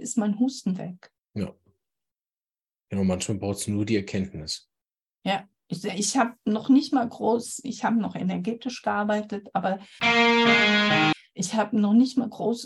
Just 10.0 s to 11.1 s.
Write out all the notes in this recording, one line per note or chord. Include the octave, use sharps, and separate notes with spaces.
A#3
G#3
D#3